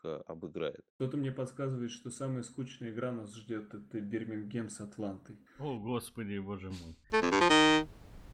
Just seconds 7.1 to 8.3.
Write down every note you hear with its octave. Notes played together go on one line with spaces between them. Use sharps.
A3
F2
G2
F3
D#3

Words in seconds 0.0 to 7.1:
э, обыграет. Кто-то мне подсказывает, что самая скучная игра нас ждет, это Бирмингем с Атлантой. О, господи, боже мой.